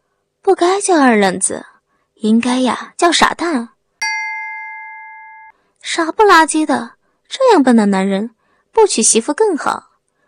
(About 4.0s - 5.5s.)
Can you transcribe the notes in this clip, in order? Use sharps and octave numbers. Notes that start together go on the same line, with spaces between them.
A5 G#6 C7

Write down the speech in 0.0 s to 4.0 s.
：“不该叫二愣子，应该呀叫傻蛋，